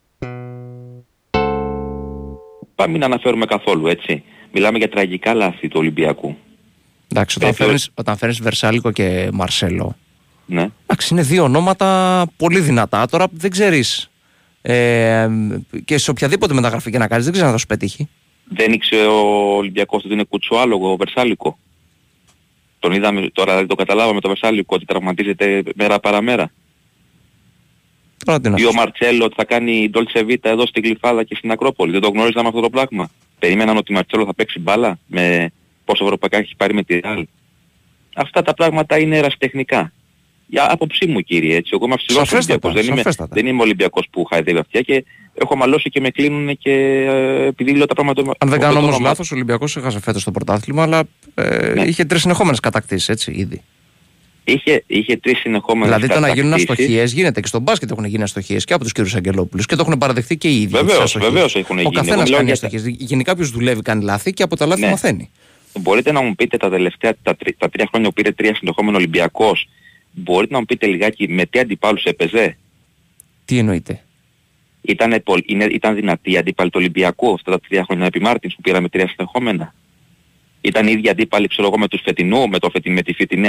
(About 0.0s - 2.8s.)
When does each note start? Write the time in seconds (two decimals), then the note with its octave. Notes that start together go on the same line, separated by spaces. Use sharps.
0.22 B2
1.34 C#2 A4 C5 F#5